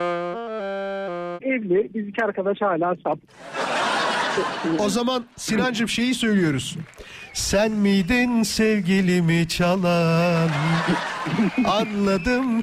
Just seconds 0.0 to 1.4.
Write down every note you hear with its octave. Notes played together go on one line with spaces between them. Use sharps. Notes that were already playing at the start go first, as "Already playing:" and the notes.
Already playing: F3
A#3
A3
G3
F3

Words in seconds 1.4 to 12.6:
evli. Biz iki arkadaş hala sap. O zaman Sinancım şeyi söylüyoruz. Sen miydin sevgilimi çalan? Anladım